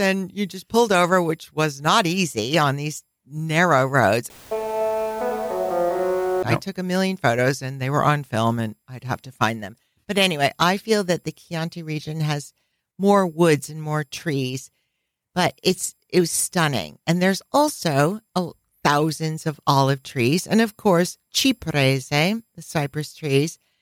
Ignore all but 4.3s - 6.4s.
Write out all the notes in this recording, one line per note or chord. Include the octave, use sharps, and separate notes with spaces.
A3
B3
A3
F#3
F#3
F3
F#3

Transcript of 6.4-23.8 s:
I took a million photos and they were on film and I'd have to find them. But anyway, I feel that the Chianti region has more woods and more trees, but it's it was stunning. And there's also a, thousands of olive trees, and of course ciprese, the cypress trees.